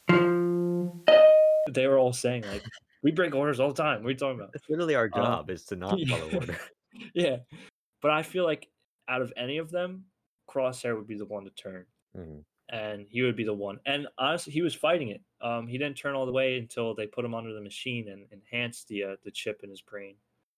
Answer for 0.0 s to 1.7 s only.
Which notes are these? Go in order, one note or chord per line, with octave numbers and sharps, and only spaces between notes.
F3
D#5